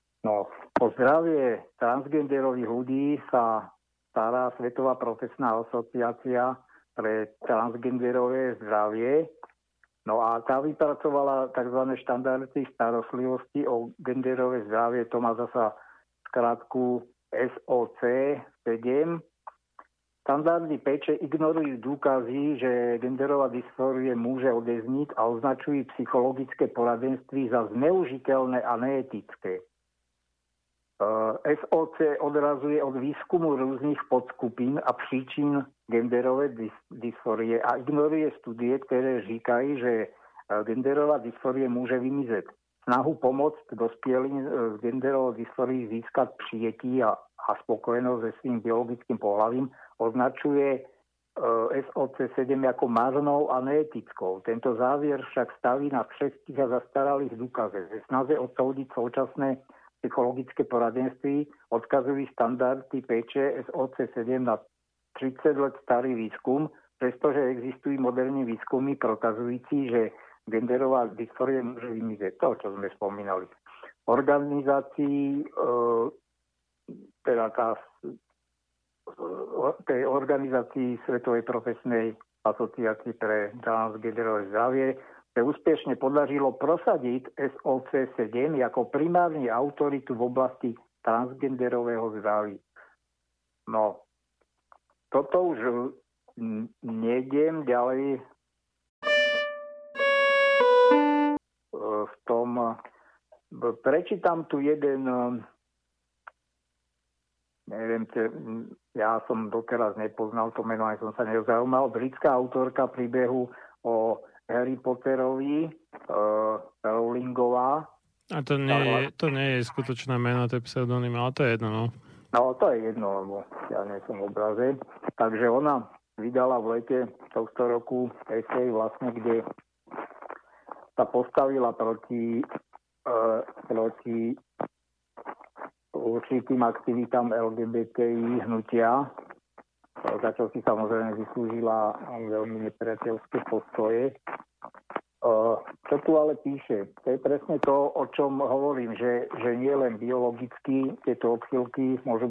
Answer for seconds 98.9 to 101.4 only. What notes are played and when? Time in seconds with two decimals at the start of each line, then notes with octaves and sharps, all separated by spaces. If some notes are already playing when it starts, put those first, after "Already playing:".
99.04 D5
99.97 C#5
100.60 B4
100.91 D4